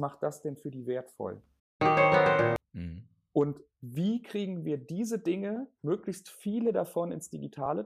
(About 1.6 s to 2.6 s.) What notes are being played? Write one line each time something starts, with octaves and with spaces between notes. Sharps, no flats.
D#3 G4
C5 C#5
B3 C4 A#4
C5
A#2